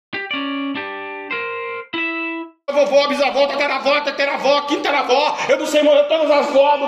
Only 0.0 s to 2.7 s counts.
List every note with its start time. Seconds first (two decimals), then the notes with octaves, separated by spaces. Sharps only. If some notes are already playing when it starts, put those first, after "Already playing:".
0.14 G4
0.31 C#4 D5
0.75 D4 G4
1.31 A#4 C5
1.94 E4 E5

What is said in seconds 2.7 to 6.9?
a vovó, a bisavó, tataravó, tataravó, quintaravó, eu não sei, morreu todas as vós do